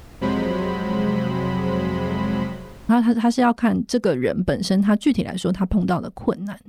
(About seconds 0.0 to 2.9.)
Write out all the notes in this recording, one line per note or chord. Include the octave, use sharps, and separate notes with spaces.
F2 C3 F#3 G#3 C5 B5